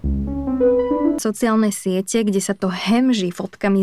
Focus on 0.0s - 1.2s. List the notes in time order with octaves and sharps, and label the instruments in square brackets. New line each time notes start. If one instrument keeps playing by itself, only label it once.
[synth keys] C#2
C#4
C4
B4
B5
D4
E4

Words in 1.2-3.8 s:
sociálne siete, kde sa to hemží fotkami